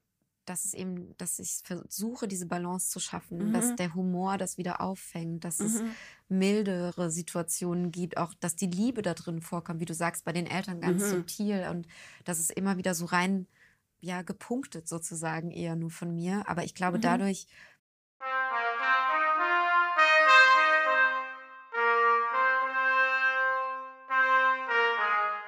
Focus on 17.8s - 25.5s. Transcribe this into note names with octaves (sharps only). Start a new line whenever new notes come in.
C4
A#3
C4
D#4
F4
D#4 D#5
C4 C5
D#4 D#5
C4 C5
A#3 A#4
C4 C5
C4 C5
C4 C5
A#3 A#4
G#3 G#4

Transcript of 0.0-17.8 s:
dass es eben, dass ich versuche, diese Balance zu schaffen, Mhm. dass der Humor das wieder auffängt, dass es Mhm. mildere Situationen gibt, auch dass die Liebe da drin vorkommt, wie du sagst, bei den Eltern ganz Mhm. subtil und dass es immer wieder so rein, ja, gepunktet sozusagen eher nur von mir. Aber ich glaube, Mhm. dadurch